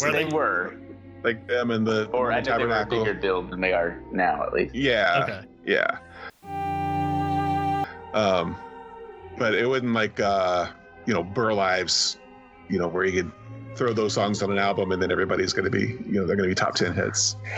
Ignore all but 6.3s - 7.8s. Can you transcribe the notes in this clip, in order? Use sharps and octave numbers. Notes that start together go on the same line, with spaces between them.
F2 D3 G4